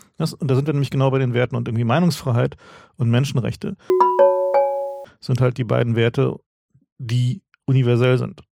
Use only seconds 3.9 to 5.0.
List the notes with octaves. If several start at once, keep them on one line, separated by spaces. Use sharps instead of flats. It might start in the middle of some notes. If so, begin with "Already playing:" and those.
Already playing: F#4
B5
C#5 A5
C#5 G#5